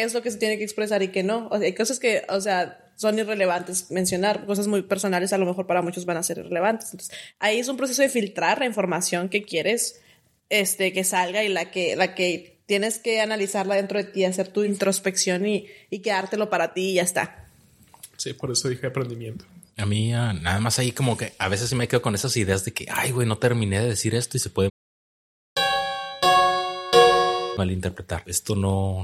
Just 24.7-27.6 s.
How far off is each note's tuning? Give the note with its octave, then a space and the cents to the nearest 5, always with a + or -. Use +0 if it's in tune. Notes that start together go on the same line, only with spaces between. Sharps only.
C#5 +0 G5 +0
F#4 -20 C#5 +0
F#4 -25 A#4 +40 C#5 +0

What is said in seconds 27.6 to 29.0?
malinterpretar. Esto no,